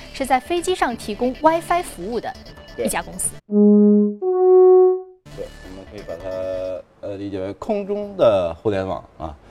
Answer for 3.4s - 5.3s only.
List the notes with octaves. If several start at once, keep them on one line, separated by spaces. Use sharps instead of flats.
G#3
F#4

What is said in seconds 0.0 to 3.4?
是在飞机上提供 WiFi 服务的 一家公司。